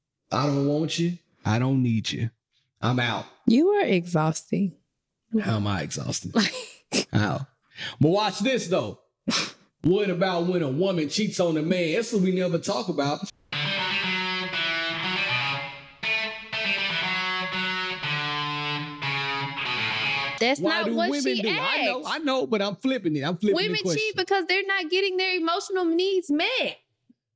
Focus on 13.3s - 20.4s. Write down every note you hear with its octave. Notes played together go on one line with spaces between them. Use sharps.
D3
G3
F#3
G3
F#3
E3
F#3
G3
B2
C#3
A3
A3
G3
G3
E3
F#3
F#3
D3
C#3
B2
A2
A2
C#3